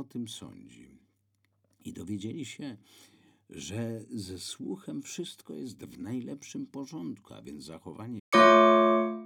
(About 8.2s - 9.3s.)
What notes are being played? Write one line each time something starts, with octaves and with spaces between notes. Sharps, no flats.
A3 F4 C#5 D6 C#7